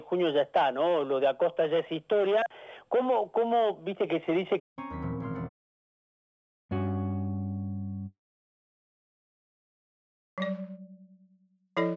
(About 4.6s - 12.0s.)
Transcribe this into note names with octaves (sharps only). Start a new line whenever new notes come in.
C4 C#4 A#5 C#6 D#7
D#2 F#3 B6
A#2 E3 F3 B3
G#1 G#3 C6 F6
E1 F#5 A6
G2 C#4 F#4
F#3 G3 D5
F3 E4 A4 D5 D#5